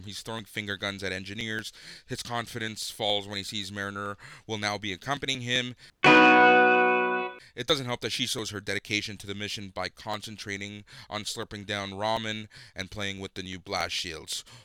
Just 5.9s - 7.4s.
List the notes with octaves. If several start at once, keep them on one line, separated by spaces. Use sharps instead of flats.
F#3 B3 D#4 F#4 B4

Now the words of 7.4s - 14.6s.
It doesn't help that she shows her dedication to the mission by concentrating on slurping down ramen and playing with the new blast shields.